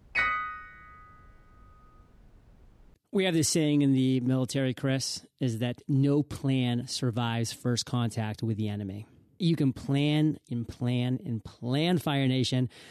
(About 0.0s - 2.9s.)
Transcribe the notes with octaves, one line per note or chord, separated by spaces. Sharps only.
D#6 F#6 A#6 B6 C#7 D#7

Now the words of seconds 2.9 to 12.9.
We have this saying in the military, Chris, is that no plan survives first contact with the enemy you can plan and plan and plan Fire Nation,